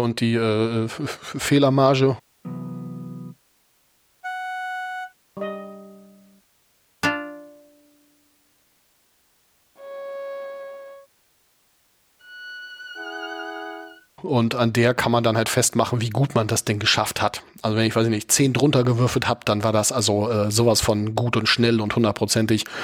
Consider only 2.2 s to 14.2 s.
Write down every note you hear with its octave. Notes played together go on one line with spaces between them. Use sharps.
C3 E3 F#3 B3
F#5
G3 D#5
D4 F4
C#5
F#6
E4 G#4 F#5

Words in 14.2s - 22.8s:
Und an der kann man dann halt festmachen, wie gut man das Ding geschafft hat. Also wenn ich, weiß ich nicht, zehn drunter gewürfelt habe, dann war das also äh, sowas von gut und schnell und hundertprozentig.